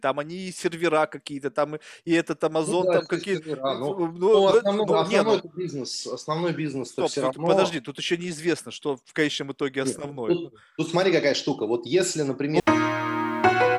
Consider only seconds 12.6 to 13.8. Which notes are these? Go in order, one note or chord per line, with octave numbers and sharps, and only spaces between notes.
A#2 D#4
A#2 F#4
B4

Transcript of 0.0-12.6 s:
Там они и сервера какие-то, там и, и этот Амазон, ну, да, там какие-то... Ну, ну, ну, основной, ну, основной не, бизнес, основной бизнес стоп, все равно... Подожди, тут еще неизвестно, что в конечном итоге основной. Тут, тут смотри, какая штука. Вот если, например...